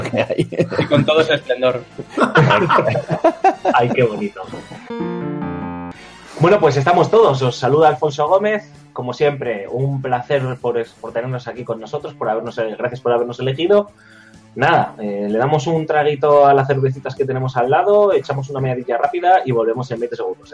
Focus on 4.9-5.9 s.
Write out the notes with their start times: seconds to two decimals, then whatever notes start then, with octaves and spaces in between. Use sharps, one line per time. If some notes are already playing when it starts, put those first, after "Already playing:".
Already playing: A#3
5.00 F3
5.21 D3
5.42 F2
5.62 F2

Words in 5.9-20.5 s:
Bueno, pues estamos todos. Os saluda Alfonso Gómez. Como siempre, un placer por, por tenernos aquí con nosotros, por habernos, gracias por habernos elegido. Nada, eh, le damos un traguito a las cervecitas que tenemos al lado, echamos una mediadilla rápida y volvemos en 20 segundos.